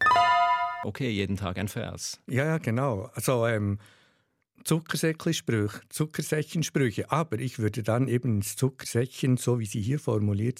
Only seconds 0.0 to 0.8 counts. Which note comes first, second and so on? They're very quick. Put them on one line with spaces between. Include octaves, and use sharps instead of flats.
A6 D#6 B5 F5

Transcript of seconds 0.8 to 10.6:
okay, jeden Tag ein Vers. Ja, ja, genau. Also, ähm, Zuckersäckchensprüche, Zuckersäckchensprüche. Aber ich würde dann eben ins Zuckersäckchen, so wie sie hier formuliert